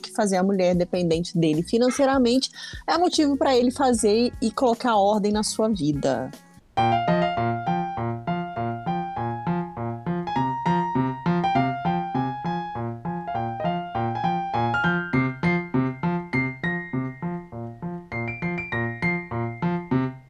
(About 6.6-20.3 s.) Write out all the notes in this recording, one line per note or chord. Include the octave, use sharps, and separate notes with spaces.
A#2 G5
F5
F3 D#5
F5
A#2 F5
F3 G5
A#2
F3 F5
A#2 F5
F3 G5
A#2 G#5
F3
A#2
F3
G#5
C3 A#5
F3 A#5
C3
F3
G5
C3 F5
F3 G5
C3 G#5
F3 G#5
A#2
F3 G#5
F5
A#2 G5
D#5
F3 F5
A#2 G5
G#5
F3 G5
A#2 G#5
F6
F3 G6
C3 C7
F3 C7
C3
F3
C3 C7
F3 A#6
C3
F3
A#2
F3
A#2 C7
D7
F3 C7
D7
A#2 A#6
F3 C7
A#2
F3
C3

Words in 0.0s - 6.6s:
que fazer a mulher dependente dele financeiramente é motivo para ele fazer e colocar ordem na sua vida.